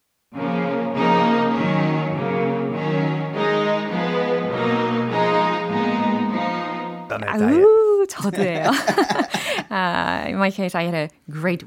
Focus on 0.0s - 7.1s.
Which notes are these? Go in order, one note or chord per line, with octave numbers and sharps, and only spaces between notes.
C#3 F3 A#3 C#4
C#3 F3 A#3 D#4
D#3 F#3 C#4
C#3 F#3 A#3
D#3 F#3 C#4
D#3 G#3 D#4
F3 G#3 B3
B2 F#3 A#3 D#4
F3 G#3 D#4
A#2 G#3 B3 D#4
F3 B3 D#4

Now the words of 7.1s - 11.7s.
on a diet. 아우, 저도예요. uh, in my case, I had a great